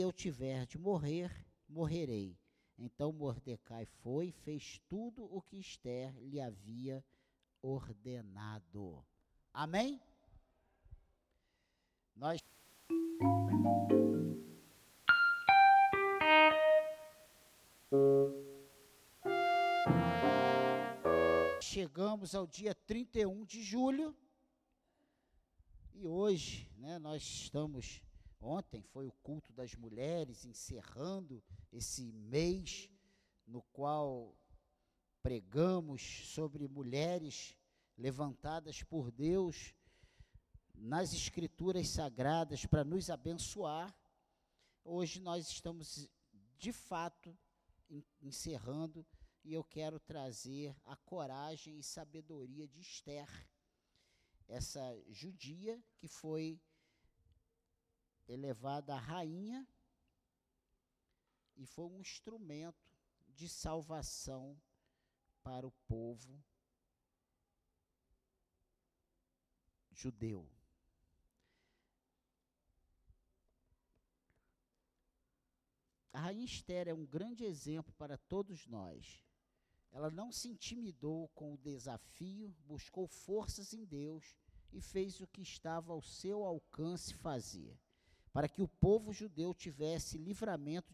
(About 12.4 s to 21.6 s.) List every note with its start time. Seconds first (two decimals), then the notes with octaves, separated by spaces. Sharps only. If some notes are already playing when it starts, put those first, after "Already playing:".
12.90 E4
13.20 G#2 C#4 F5 B5
13.48 F#3 G#3 A#3 D4 D#4 A#5
13.64 D5 F5 G#5
13.89 A#3 C#4 D#4 G4 A4 C5
14.14 E3
15.09 F6
15.49 G5
15.93 G4
16.21 D#4
16.51 D#5
17.92 C#3
19.25 F4 G4 F5
19.86 F2 E3 A#3
20.22 G2 C3 F#5
21.05 E2 C#5 D6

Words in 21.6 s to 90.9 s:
chegamos ao dia 31 de julho e hoje, né, nós estamos, ontem foi o culto das mulheres, encerrando esse mês no qual pregamos sobre mulheres levantadas por Deus nas escrituras sagradas para nos abençoar. Hoje nós estamos de fato encerrando e eu quero trazer a coragem e sabedoria de Esther essa judia que foi elevada a rainha e foi um instrumento de salvação para o povo judeu. A rainha Esther é um grande exemplo para todos nós. Ela não se intimidou com o desafio, buscou forças em Deus e fez o que estava ao seu alcance fazer, para que o povo judeu tivesse livramento